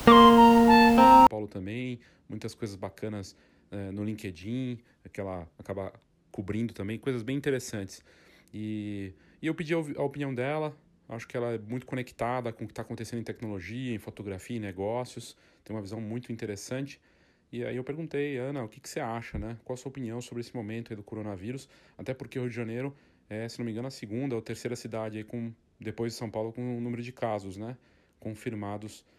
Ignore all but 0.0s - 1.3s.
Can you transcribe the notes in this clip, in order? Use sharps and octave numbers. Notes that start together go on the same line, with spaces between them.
A#3 C6 D6
A#5
A5
C4 A#5